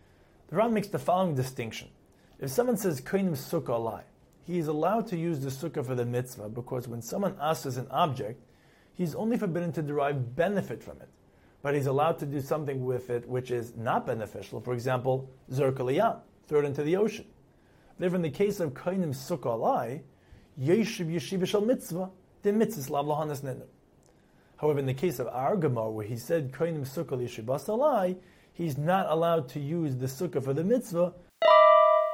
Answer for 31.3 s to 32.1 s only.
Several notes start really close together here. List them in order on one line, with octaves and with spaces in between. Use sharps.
E5 D#5 B5 D6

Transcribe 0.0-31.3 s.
The Ran makes the following distinction: If someone says koinim sukkah lai, he is allowed to use the sukkah for the mitzvah because when someone asks an object, he is only forbidden to derive benefit from it but he's allowed to do something with it which is not beneficial. For example, zerkaliyah, throw it into the ocean. Therefore, in the case of kainim sukalai, yeshiv yeshiva shal mitzvah, the mitzvah lav lahanas nenu. However, in the case of our Gemara, where he said kainim sukkah yeshiva he's not allowed to use the sukkah for the mitzvah